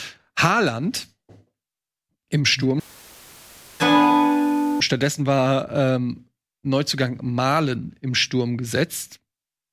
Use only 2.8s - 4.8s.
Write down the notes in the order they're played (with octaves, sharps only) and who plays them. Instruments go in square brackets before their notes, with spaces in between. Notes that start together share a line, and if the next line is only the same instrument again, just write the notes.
[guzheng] B3 D4 G#5 A5